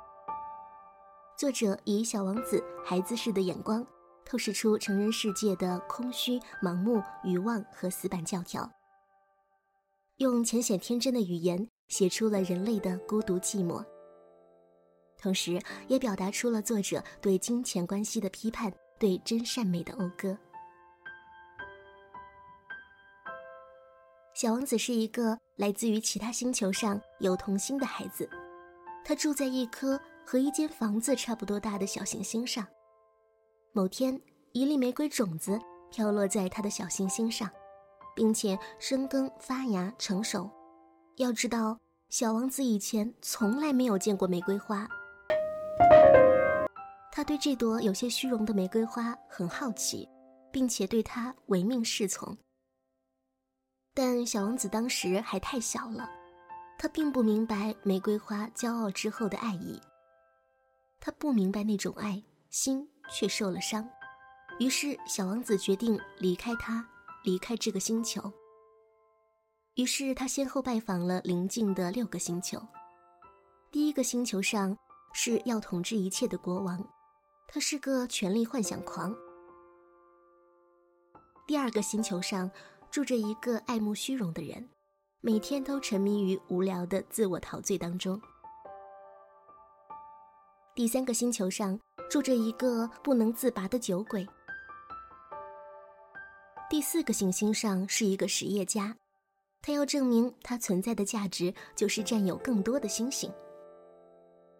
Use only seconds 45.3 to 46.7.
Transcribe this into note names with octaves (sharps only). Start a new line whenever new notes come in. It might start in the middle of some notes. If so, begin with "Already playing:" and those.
Already playing: D#5
F5
D#5
C#5
C5